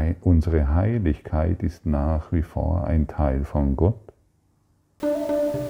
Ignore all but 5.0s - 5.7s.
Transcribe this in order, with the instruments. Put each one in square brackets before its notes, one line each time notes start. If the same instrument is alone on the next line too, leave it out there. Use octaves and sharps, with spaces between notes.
[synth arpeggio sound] D4 [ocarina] D5
[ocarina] E5
[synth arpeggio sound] D4 [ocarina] D5
[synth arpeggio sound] C3